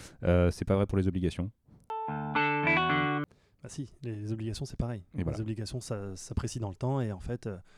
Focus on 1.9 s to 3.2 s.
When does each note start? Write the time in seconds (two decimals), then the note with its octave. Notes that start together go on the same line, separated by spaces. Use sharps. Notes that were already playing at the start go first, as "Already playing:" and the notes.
Already playing: A4
2.08 D2
2.35 D3 A4
2.63 E2 E4
2.77 F#4
2.90 D3